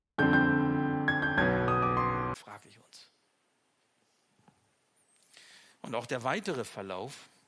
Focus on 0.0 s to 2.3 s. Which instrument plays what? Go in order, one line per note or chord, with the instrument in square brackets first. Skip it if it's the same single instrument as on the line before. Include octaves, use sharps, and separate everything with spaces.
[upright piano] F2 D3 G3 C4 G6
G6
G#6
G6
B1 B2 B3 G#6
D#6
D6
C6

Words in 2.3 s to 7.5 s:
frage ich uns. Und auch der weitere Verlauf